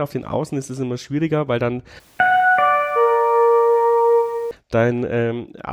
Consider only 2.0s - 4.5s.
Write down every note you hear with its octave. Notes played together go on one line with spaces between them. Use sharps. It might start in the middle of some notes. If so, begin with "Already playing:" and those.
F#5
D5
A#4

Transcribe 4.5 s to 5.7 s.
dein, ähm,